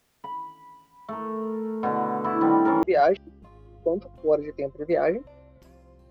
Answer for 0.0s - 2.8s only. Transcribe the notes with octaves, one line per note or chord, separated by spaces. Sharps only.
B5
A3 A#4
B2 D3
E4 F#4 D5
D#3 G3 C4 D4
E3 C#4 A4 A#4